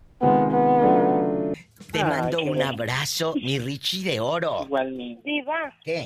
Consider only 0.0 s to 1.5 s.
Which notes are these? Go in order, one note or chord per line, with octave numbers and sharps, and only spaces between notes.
C3 D#3 G#3 B3 C4 F4
B3
C#3 F#3 A3 D4 F4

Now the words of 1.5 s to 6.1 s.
Te Ay, mando un abrazo, mi Richie de oro. Igualmente. Diva, ¿Qué?